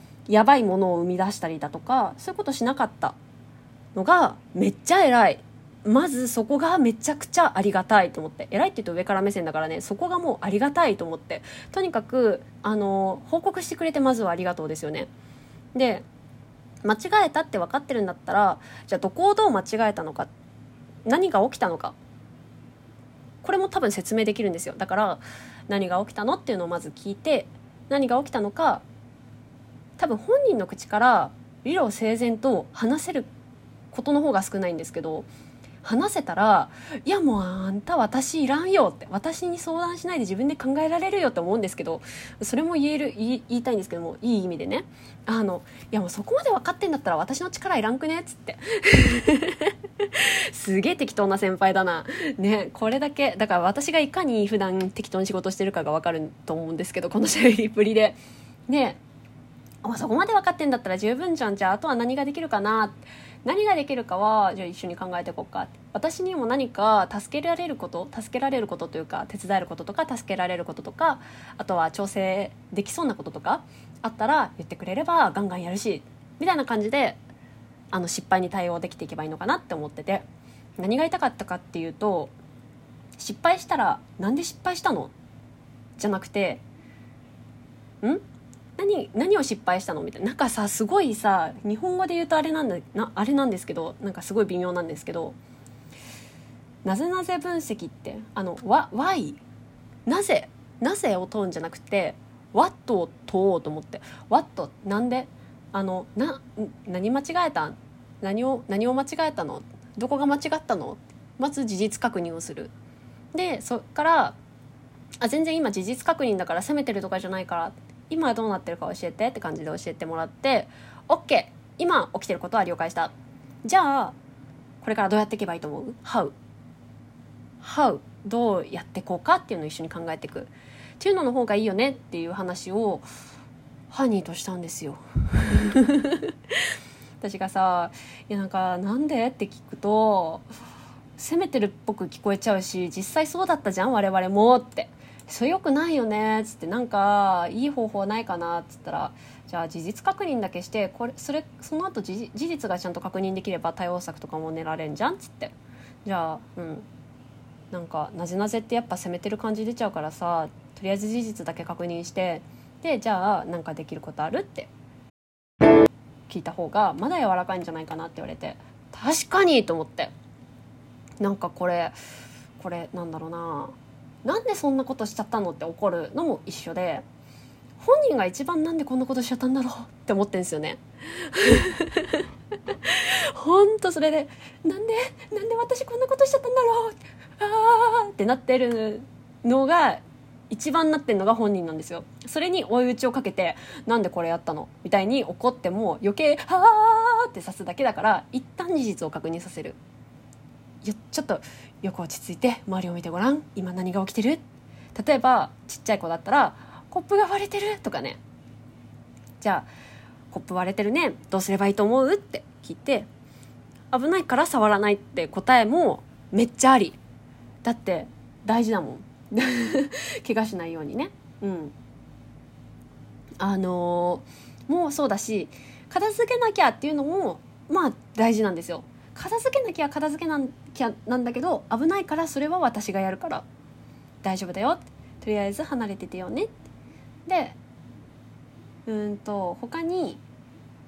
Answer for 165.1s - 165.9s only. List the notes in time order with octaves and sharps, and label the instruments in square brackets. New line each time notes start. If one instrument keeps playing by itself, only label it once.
[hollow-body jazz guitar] E2 E3 A3 D4 A4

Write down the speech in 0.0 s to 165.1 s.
やばいものを生み出したりだとかそういうことしなかったのがめっちゃ偉い。まずそこがめちゃくちゃありがたいと思って。偉いって言うと上から目線だからねそこがもうありがたいと思って。とにかくあの報告してくれてまずはありがとうですよね。で間違えたって分かってるんだったらじゃあどこをどう間違えたのか何が起きたのか。これも多分説明できるんですよ。だから何が起きたのっていうのをまず聞いて何が起きたのか多分本人の口から理路整然と話せることの方が少ないんですけど話せたらいやもうあんた私いらんよって私に相談しないで自分で考えられるよって思うんですけどそれも言える言いたいんですけどもいい意味でね。あのいやもうそこまで分かってんだったら私の力いらんくねっつって。すげえ適当な先輩だな。ねこれだけだから私がいかに普段適当に仕事してるかが分かると思うんですけどこの喋りっぷりで。ねそこまで分かってんだったら十分じゃん。じゃああとは何ができるかな。何ができるかはじゃあ一緒に考えていこうか。私にも何か助けられること助けられることというか手伝えることとか助けられることとかあとは調整できそうなこととかあったら言ってくれればガンガンやるしみたいな感じであの失敗に対応できていけばいいのかなって思ってて。何が言いたかったかっていうと失敗したらなんで失敗したの？じゃなくてん？何何を失敗したの？みたいな。なんかさすごいさ日本語で言うとあれなんだなあれなんですけどなんかすごい微妙なんですけど なぜなぜ分析ってあの why なぜなぜを問うんじゃなくて what を問おうと思って what なんで あのな何間違えた？何を何を間違えたの？どこが間違ったの？まず事実確認をする。でそっからあ全然今事実確認だから責めてるとかじゃないから今どうなってるか教えてって感じで教えてもらって OK 今起きてることは了解したじゃあ これからどうやっていけばいいと思う ?How? How? どうやっていこうかっていうのを一緒に考えていくっていうのの方がいいよねっていう話をハニーとしたんですよ私がさ「いやなんかなんで?」って聞くと責めてるっぽく聞こえちゃうし実際そうだったじゃん我々もってそれよくないよねっつってなんかいい方法ないかなっつったらじゃあ事実確認だけしてこれそれその後事事実がちゃんと確認できれば対応策とかも練られんじゃんっつってじゃあうんなんかなぜなぜってやっぱ責めてる感じ出ちゃうからさとりあえず事実だけ確認してでじゃあなんかできることあるって